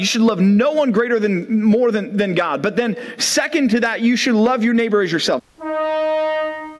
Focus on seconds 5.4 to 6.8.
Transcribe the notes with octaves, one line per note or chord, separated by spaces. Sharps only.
D#4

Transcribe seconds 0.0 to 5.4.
You should love no one greater than more than, than God. But then, second to that, you should love your neighbor as yourself.